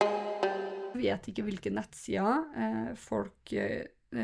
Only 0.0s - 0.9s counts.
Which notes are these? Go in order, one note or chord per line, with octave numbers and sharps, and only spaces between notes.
G#3
G3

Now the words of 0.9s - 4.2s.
vet ikke hvilke nettsider eh, folk eh,